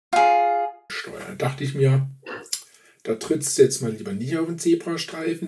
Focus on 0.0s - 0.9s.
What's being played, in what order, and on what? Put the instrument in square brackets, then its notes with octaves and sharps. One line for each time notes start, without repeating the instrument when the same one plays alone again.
[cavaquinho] F4 G#4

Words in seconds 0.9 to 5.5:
Steuer. Da dachte ich mir, da trittst du jetzt mal lieber nicht auf den Zebrastreifen.